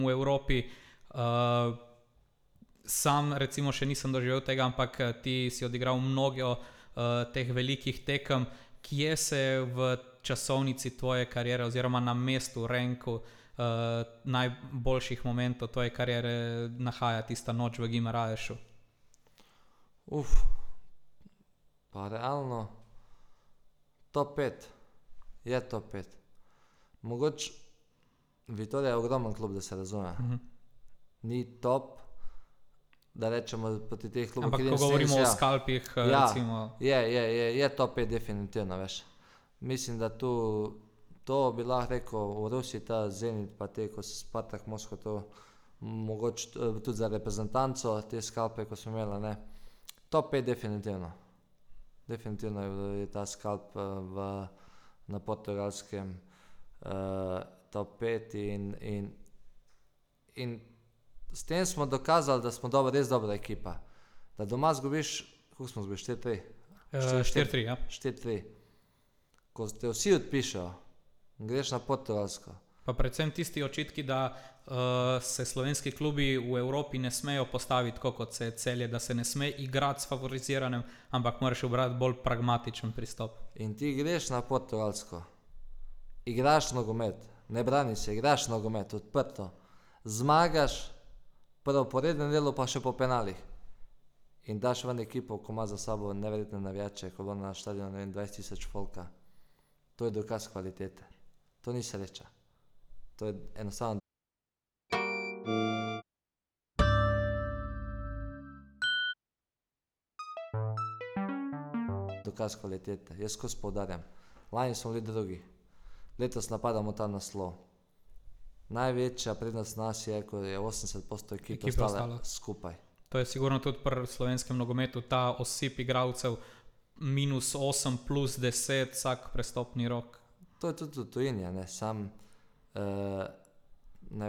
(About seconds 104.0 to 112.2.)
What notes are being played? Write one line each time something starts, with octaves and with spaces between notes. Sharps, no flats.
G3 A#3 F#4 D7
A2 F5 D6
G#1 C#2 D5 E6 G6
F#6 G7
D#6
E5
A2
E6
B4
G3
C#4
D3
A#3
G2
E5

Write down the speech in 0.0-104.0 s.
v Evropi. Uh, sam, recimo, še nisem doživel tega, ampak eh, ti si odigral mnogo uh, teh velikih tekem. Kje se v časovnici tvoje kariere, oziroma na mestu, renku uh, najboljših momentov tvoje kariere, nahaja tista noč v Gimaraješu? Uf, pa realno, top 5, je top 5. Mogoče Vitorija je ogromen klub, da se razume. Mhm. Ni top, da rečemo proti teh klubov. Ki ko jim govorimo sens, o ja. skalpih, uh, Ja, recimo. je, je, je, je top 5, definitivno veš. Mislim, da tu, to bi lahko rekel v Rusiji, ta Zenit, pa te, ko se Spartak Moskva, to mogoče eh, tudi za reprezentanco, te skalpe, ko smo imeli, ne. Top 5, definitivno. Definitivno je, ta skalp eh, v, na portugalskem uh, top 5 in, in, in s tem smo dokazali, da smo dobro, res dobra ekipa. Da doma zgubiš, kako smo zgubili, 4-3. Uh, Štiri- 4-3, ja. 4-3. Ko te vsi odpišejo, greš na portugalsko. Pa predvsem tisti očitki, da uh, se slovenski klubi v Evropi ne smejo postaviti tako, kot se celje, da se ne sme igrati s favoriziranim, ampak moraš obrati bolj pragmatičen pristop. In ti greš na portugalsko. igraš nogomet, ne brani se, igraš nogomet, odprto, zmagaš, prvo po rednem delu, pa še po penalih. In daš ven ekipo, ko ima za sabo neverjetne navijače, ko bo na stadionu ne vem, 20 tisoč folka. To je dokaz kvalitete. To ni sreča. To je enostavno